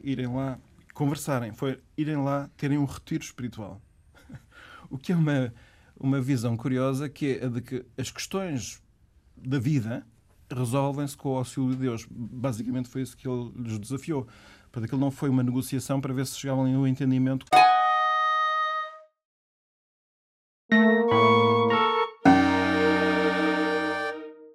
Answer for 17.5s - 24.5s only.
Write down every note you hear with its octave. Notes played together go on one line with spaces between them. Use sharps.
D#5 F#5 G#5
A3 A#3 A#6
A2 B5 C#6
A4 A#4 A#5 C#6
F#2 C#4 D#4 A#4 D5 G5